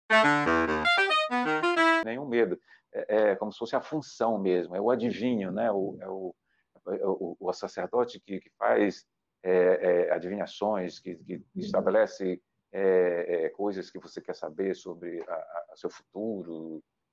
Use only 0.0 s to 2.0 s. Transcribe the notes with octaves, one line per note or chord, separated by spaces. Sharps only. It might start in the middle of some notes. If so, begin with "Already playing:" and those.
A3
D3
E2
D#2
F5
G4
D#5
B3
D#3
F4
E4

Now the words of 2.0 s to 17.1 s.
nenhum medo. É, é como se fosse a função mesmo, é o adivinho, né? o, é o, é o, o sacerdote que, que faz é, é, adivinhações, que, que estabelece é, coisas que você quer saber sobre a seu futuro,